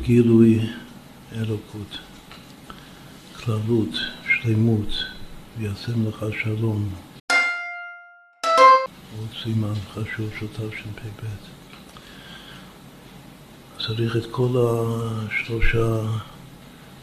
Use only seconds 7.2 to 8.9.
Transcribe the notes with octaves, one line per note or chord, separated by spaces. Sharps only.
F5
E5
C5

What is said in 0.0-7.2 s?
גילוי אלוקות. כללות, שלמות, ויעצם לך שלום,